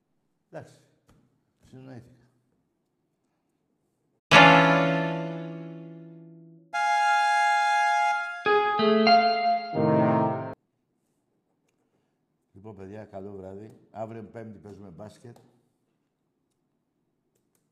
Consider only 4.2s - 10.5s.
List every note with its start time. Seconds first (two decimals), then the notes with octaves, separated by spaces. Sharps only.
4.31 E3 C#4 D4 F4
6.74 F5 G#5
8.46 G#4
8.79 A3
9.07 F5
9.75 A2 C3 D#3